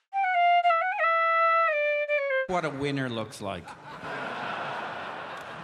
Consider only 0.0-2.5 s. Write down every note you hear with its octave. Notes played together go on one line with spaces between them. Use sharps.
G5
F#5
F5
F5
E5
F#5
G#5
D#5
E5
D#5
D5
D5
C#5
C5